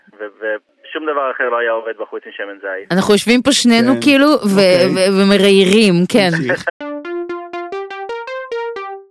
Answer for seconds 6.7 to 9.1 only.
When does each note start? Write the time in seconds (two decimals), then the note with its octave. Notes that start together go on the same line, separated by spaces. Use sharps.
6.80 D4
7.05 F4
7.29 F4
7.53 F4
7.72 G4
7.90 G4
8.09 A#4
8.27 C5
8.52 A#4
8.76 G4